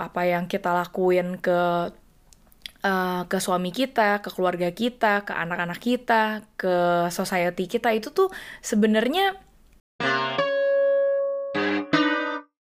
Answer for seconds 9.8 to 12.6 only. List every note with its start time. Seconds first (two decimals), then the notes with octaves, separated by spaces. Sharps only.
10.00 C3 A#3
10.38 C#5
11.55 G2
11.93 D4 D#4 B4